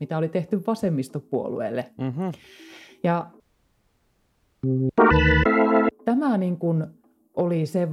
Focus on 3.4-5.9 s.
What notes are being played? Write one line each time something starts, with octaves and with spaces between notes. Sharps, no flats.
C3
A3 A#3 D#4 F#4 G4 A#4
D2 D#3 B4 A5 B5
A3 C4 E4 A4 E5 F5